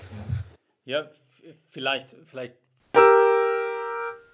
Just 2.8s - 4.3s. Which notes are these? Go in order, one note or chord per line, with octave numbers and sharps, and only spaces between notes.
G4 A#4 E6